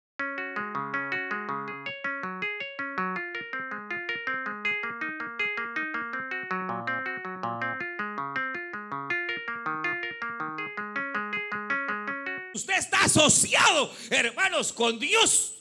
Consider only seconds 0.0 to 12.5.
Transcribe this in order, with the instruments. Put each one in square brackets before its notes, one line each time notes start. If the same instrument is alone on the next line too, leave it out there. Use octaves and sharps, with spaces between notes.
[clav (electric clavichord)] C#4
F#4
G#3
C#3
C#4
F#4
G#3
C#3
G#4
C#5
C#4
F#3
G#4
C#5
C#4
F#3
F4
A#4
C4
G#3
F4
A#4
C4
G#3
G#4
A#3
D#4
A#3
G#4
A#3
D#4
A#3
C4
F#4
F#3
A#2
C4
F#4
F#3
A#2
C4
F4
G#3
C#3
C4
F4
G#3
C#3
F4
A#4
A#3
D#3
F4
A#4
A#3
D#3
G#4
G#3
C#4
G#3
G#4
G#3
C#4
G#3
C#4
F#4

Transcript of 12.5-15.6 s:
Usted está asociado, hermanos, con Dios,